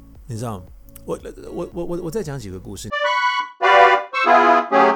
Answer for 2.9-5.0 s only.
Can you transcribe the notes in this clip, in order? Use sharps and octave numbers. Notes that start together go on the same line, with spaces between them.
D5
B5 C#6 F#6
F#4 G4 B4 D5 F5
C5 C#6 E6
B3 E4 F4 G#4
F#3 A3 C#4 G4 G#4